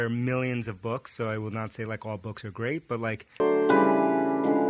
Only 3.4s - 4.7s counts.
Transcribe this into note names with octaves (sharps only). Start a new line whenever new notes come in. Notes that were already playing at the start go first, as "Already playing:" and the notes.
Already playing: D3 F#3 A3 C5 D5
C#3 E3 G3 B4
D3 F3 G#3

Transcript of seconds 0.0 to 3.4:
are millions of books, so I will not say like all books are great, but like